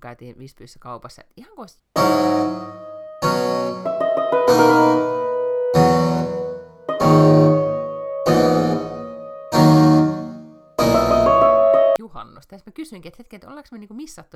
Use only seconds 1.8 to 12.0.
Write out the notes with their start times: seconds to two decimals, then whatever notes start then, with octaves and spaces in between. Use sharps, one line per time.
1.96 G#2 F#3 C#4 E4 D#5
3.22 B2 F#3 C#4
3.85 E5
4.00 D#5
4.17 D#5
4.32 B4
4.48 B2 A#3 D#4 B4
4.59 A#4
4.69 B4
5.74 E2 B2 F#3
6.89 D#5
7.00 A#1 G#2 D#3 C#5
8.26 A#1 G#2 E3 B3 D#5
9.52 D#2 D#3 F#3 A#3 D#4
10.79 B1 A#2 A#3 E4 D#5
10.94 E5
11.11 D#5
11.26 C#5
11.41 E5
11.74 D#5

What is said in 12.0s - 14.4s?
juhannusta. Ja sitten mä kysyinkin, että hetken, että ollaanko me niinku missattu,